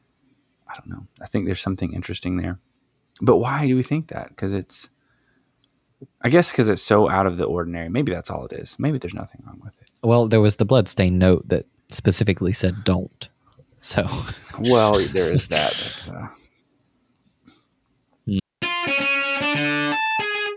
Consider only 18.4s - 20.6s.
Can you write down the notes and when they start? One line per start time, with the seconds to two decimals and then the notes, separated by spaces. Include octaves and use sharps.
18.63 F4
18.87 C#4
19.00 C#4
19.41 D4
19.55 D3
19.92 A5
20.20 G#4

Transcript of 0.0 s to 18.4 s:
I don't know. I think there's something interesting there. But why do we think that? Because it's, I guess, because it's so out of the ordinary. Maybe that's all it is. Maybe there's nothing wrong with it. Well, there was the bloodstained note that specifically said don't. So Well, there is that. That's, uh, hmm.